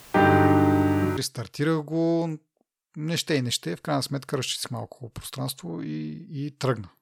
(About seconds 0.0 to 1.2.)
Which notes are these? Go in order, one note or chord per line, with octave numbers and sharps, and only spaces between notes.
G2 D3 F#3 D#4 G4
F#3